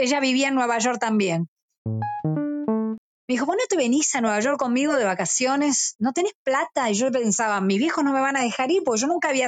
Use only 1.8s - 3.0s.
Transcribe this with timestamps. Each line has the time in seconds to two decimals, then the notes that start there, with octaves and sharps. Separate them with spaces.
1.86 A2
2.02 G#5
2.25 D#3
2.36 D4
2.68 A3